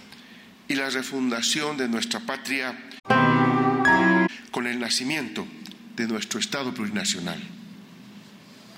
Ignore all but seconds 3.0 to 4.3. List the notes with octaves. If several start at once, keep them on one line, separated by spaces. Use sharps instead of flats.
B2 D#3 B3 C4 G4
F#3 E4 F4 A#5 G#6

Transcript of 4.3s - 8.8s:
con el nacimiento de nuestro Estado plurinacional.